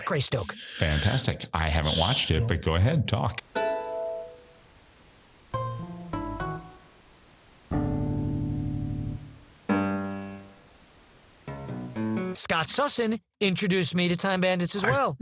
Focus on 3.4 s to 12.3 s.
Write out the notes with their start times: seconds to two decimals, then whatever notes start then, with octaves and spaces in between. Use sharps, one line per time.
3.55 E4 A4 B4
5.54 A#2 C5
5.79 E3 F3
6.13 G1 G#2 D4 E4
6.40 A1 D#3 E3 F#4
7.71 D1 G1 D3
9.69 G2
11.48 C#2
11.68 B1
11.96 A2
12.17 F#3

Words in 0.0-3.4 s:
Fuck Greystoke. Fantastic. I haven't watched it, but go ahead, talk.